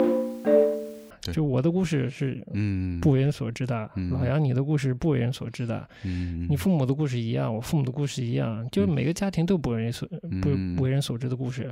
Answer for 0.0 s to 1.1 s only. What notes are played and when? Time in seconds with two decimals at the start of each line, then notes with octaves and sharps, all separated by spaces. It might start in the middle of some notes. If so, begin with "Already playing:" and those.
Already playing: A#3 D4 F4 C5
0.45 A3 D4 A4 D5